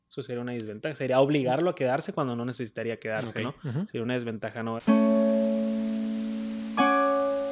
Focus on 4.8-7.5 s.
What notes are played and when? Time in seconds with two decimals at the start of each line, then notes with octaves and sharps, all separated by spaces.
4.87 A3 C#4
6.77 C#4 F#5 G#5 D6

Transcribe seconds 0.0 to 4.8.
Eso sería una desventaja. Sería obligarlo a quedarse cuando no necesitaría quedarse, ¿no? Sería una desventaja, ¿no?